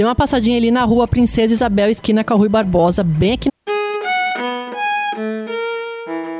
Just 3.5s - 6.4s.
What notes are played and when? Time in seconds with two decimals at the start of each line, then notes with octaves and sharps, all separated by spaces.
3.67 G#4
4.04 F#5
4.39 B3
4.75 G#5
5.16 A3
5.50 A#4
6.07 E3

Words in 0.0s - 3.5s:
uma passadinha ali na na rua Princesa Isabel, esquina com a Rui Barbosa, bem aqui